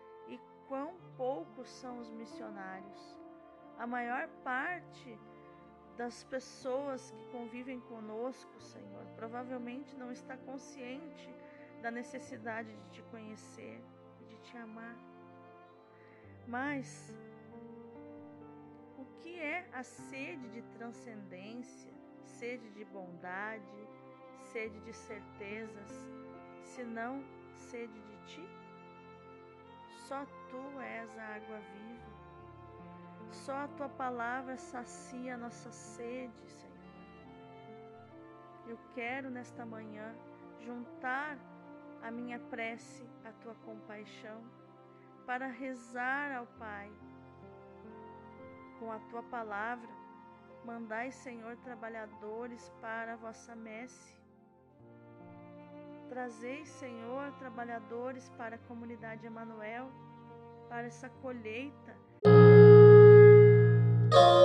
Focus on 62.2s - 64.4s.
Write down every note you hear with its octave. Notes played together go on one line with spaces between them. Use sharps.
A#1 G#4
F4 A#4 C#5 D#5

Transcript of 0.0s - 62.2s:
e quão poucos são os missionários? A maior parte das pessoas que convivem conosco, Senhor, provavelmente não está consciente da necessidade de te conhecer e de te amar. Mas que é a sede de transcendência, sede de bondade, sede de certezas, senão sede de ti? Só tu és a água viva. Só a tua palavra sacia a nossa sede, Senhor. Eu quero nesta manhã juntar a minha prece à tua compaixão para rezar ao Pai com a tua palavra, mandai, Senhor, trabalhadores para a vossa messe. Trazei, Senhor, trabalhadores para a comunidade Emanuel, para essa colheita